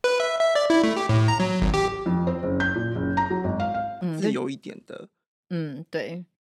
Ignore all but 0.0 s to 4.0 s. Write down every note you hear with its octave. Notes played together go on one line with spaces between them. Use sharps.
B4
E5
E5
D5
E4
A3
G4
A2
A#5
F#3
G#1
G4
F2
C4
F#1
G6
A#2
F#1
A#5
F#3
G#1
F5
F5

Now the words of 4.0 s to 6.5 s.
嗯、自由一点的。嗯，对。